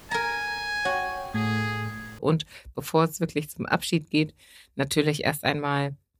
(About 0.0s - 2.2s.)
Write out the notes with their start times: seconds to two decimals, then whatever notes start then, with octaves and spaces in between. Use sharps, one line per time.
0.11 A#4 G#5 A#5
0.85 F#4 C#5 F#5 G5
1.34 A2 A3 G#4 G#6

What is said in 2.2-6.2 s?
Und bevor es wirklich zum Abschied geht, natürlich erst einmal